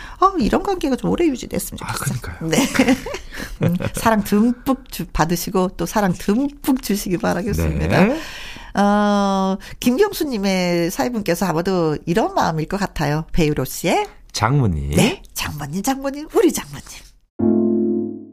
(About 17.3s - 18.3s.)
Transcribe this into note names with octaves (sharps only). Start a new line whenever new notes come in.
G#2 A3 C4 C#4 D#4 F4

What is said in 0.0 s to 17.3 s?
어, 이런 관계가 좀 오래 유지됐으면 아, 좋겠어요. 아, 그러니까요. 네. 음, 사랑 듬뿍 주, 받으시고 또 사랑 듬뿍 주시기 바라겠습니다. 네. 어, 김경수님의 사회분께서 아마도 이런 마음일 것 같아요. 배우로 씨의 장모님. 네, 장모님, 장모님, 우리 장모님.